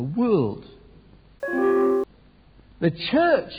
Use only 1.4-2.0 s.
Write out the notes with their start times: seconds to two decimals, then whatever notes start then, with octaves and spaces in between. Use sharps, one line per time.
1.43 C#5
1.48 F4
1.53 C4
1.58 G4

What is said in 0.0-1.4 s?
world.